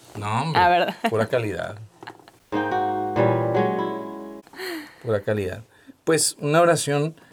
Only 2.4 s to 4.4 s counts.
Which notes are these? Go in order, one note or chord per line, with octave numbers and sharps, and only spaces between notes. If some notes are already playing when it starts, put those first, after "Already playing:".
G#2 A#3 D#4 G5
F#4
A#2 E3 G3 C#4
F#3 G#3 C#5
E4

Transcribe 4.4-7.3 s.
Pura calidad. Pues una oración,